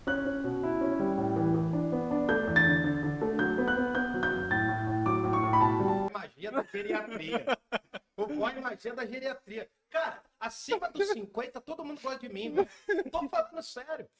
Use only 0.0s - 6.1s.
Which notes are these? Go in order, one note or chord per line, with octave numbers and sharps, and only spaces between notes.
C#4 F#6
C#4
B2
E4
C#4
G3
A2
E3
E3
D4
B3
D4
A3 G6
E2
A6
D3
D3
D3
A3
F#3 G6
B3
F#6
B3
B3 G6
F#3
G6
F#2
A2 A6
A2
A2
F#3 D6
A2
C#6
A2
B5
B2 A5
G3
A5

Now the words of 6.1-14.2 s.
magia da geriatria. O boy magia da geriatria. Cara, acima dos 50, todo mundo gosta de mim, velho. Tô falando sério.